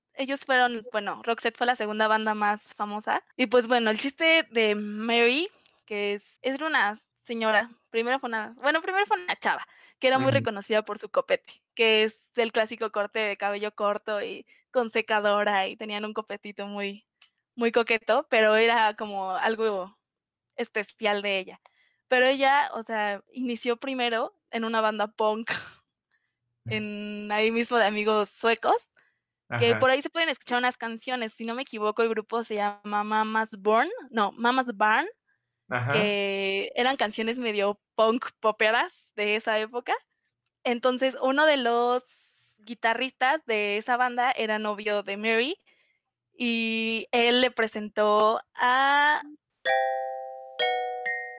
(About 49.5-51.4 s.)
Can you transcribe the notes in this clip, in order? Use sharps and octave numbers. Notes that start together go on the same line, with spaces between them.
C5 E5 G5 G#6 A#6
B4 D#5 F#5
A#6 C7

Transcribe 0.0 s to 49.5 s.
ellos fueron, bueno, Roxette fue la segunda banda más famosa. Y pues bueno, el chiste de Mary, que es, es una señora, primero fue una, bueno, primero fue una chava, que era muy reconocida por su copete, que es el clásico corte de cabello corto y con secadora y tenían un copetito muy, muy coqueto, pero era como algo especial de ella. Pero ella, o sea, inició primero en una banda punk, en ahí mismo de amigos suecos, que Ajá. por ahí se pueden escuchar unas canciones. Si no me equivoco, el grupo se llama Mamas Born, no, Mamas Barn, Ajá. que eran canciones medio punk poperas de esa época. Entonces, uno de los guitarristas de esa banda era novio de Mary y él le presentó a